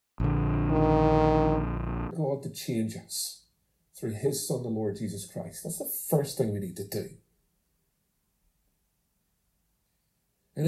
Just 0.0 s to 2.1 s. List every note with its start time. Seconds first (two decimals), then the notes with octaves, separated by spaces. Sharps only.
0.20 A#1 D3
0.71 D#3